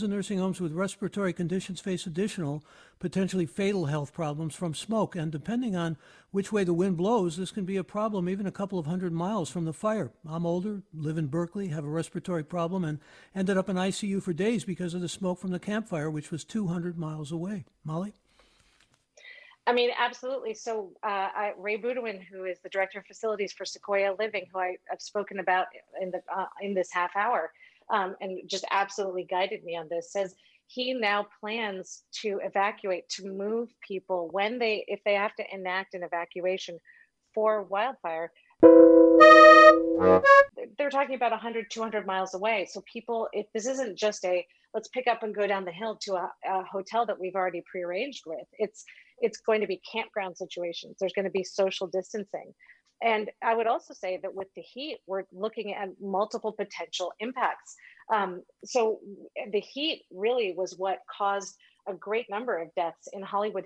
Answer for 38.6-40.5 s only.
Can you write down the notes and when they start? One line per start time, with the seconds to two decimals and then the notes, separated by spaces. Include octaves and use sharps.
38.63 E4 B4 C5
39.20 D#5
39.97 F#2
40.24 C#5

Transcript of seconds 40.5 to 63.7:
they're talking about 100, 200 miles away. So people, if this isn't just a let's pick up and go down the hill to a, a hotel that we've already prearranged with, it's it's going to be campground situations. There's going to be social distancing. And I would also say that with the heat, we're looking at multiple potential impacts. Um, so the heat really was what caused a great number of deaths in Hollywood